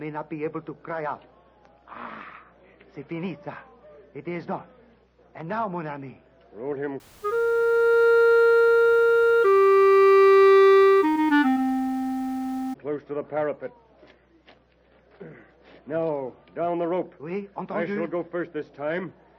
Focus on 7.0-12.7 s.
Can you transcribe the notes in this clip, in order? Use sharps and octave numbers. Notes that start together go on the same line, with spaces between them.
G#4
A#4
G4
D#4
D#4
D4
C4
C4